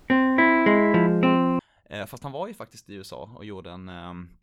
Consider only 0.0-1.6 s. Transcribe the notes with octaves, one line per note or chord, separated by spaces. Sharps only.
C4
E4
G#3
F3
C4